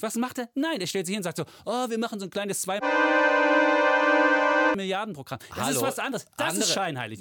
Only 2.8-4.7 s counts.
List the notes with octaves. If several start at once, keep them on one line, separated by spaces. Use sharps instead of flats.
D4 D#4 B4 C5 D5 G5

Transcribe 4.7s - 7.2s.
Milliarden Programm. Das Hallo. ist was anderes. Das andere, ist scheinheilig.